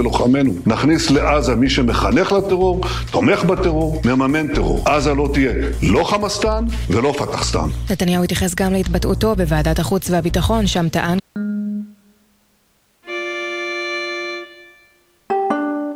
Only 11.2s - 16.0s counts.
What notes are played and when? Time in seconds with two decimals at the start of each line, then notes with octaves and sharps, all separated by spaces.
11.36 G#3
13.05 F4 D5
15.30 G4
15.50 D4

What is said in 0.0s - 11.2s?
ולוחמינו, נכניס לעזה מי שמחנך לטרור, תומך בטרור, מממן טרור. עזה לא תהיה לא חמאסטן ולא פתחסטן. נתניהו התייחס גם להתבטאותו בוועדת החוץ והביטחון, שם טען